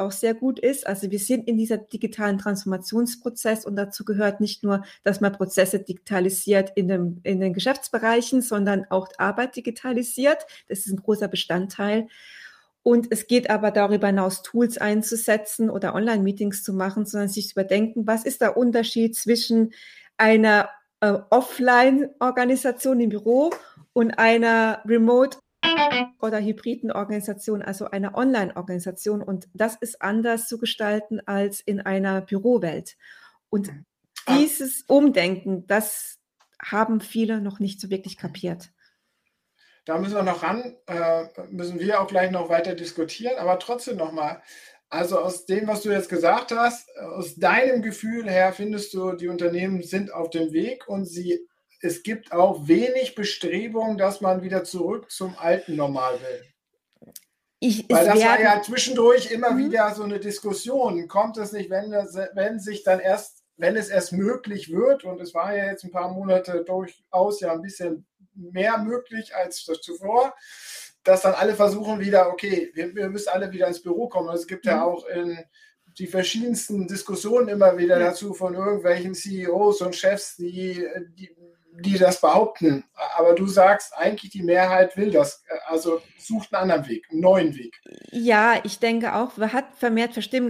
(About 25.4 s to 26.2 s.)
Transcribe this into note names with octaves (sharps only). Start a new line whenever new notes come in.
E4
D4
B3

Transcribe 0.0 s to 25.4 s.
auch sehr gut ist. Also wir sind in dieser digitalen Transformationsprozess und dazu gehört nicht nur, dass man Prozesse digitalisiert in, dem, in den Geschäftsbereichen, sondern auch Arbeit digitalisiert. Das ist ein großer Bestandteil. Und es geht aber darüber hinaus, Tools einzusetzen oder Online-Meetings zu machen, sondern sich zu überdenken, was ist der Unterschied zwischen einer äh, Offline-Organisation im Büro und einer Remote-